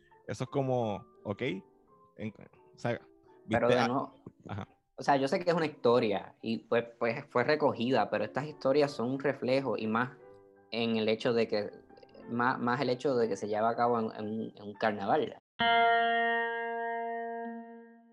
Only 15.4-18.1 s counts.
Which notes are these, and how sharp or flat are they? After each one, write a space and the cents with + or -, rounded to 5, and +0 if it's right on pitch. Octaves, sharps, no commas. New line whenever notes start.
A#3 -10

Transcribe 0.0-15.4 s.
eso es como, ok. en- o sea, pero de nuevo, ajá. o sea, yo sé que es una historia y pues, pues fue recogida, pero estas historias son un reflejo y más en el hecho de que, más, más el hecho de que se lleva a cabo en, en un- en un carnaval.